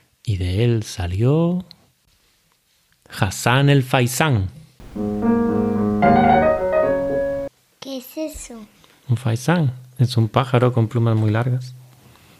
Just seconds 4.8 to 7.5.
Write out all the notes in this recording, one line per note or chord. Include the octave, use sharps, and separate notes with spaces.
G#2
A#3
G#2
G#2
D#2 F5
F#5
F5
F#3 F#5
D#5
F#3
D#5
C#3 C#5
C#3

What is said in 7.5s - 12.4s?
¿Qué es eso? Un faisán es un pájaro con plumas muy largas.